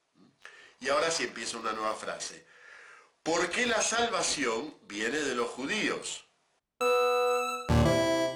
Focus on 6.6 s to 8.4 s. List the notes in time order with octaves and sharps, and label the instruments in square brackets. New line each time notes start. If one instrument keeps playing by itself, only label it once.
[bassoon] B3 [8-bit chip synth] E6
[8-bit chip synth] D#2 A#2 [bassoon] D4
[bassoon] C3 [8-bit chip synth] E4